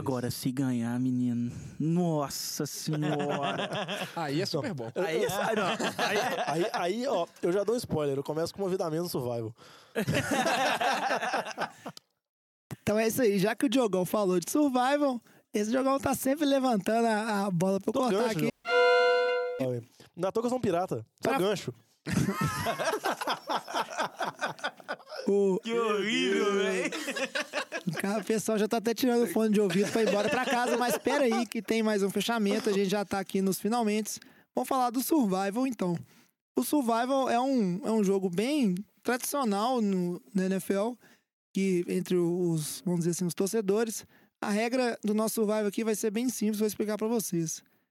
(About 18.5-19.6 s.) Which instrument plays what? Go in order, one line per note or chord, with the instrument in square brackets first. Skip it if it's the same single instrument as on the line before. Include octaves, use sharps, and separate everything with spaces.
[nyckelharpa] B4 F5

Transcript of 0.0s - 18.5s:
Agora, se ganhar, menino. Nossa senhora. Aí é Super Bowl. aí, aí, não, aí, Aí, aí, ó, eu já dou um spoiler. Eu começo com uma vida menos no survival. Então é isso aí. Já que o Diogão falou de survival, esse Diogão tá sempre levantando a, a bola pra eu Tô cortar gancho, aqui.